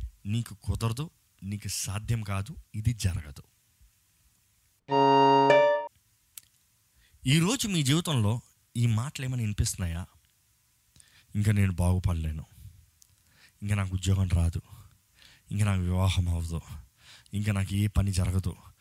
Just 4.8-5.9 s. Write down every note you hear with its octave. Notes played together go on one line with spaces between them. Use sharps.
C#3 A#5
D5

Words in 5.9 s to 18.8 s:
ఈరోజు మీ జీవితంలో ఈ మాటలు ఏమైనా వినిపిస్తున్నాయా? ఇంకా నేను బాగుపడలేను. ఇంకా నాకు ఉద్యోగం రాదు. ఇంకా నాకు వివాహం అవ్వదు ఇంకా నాకు ఏ పని జరగదు.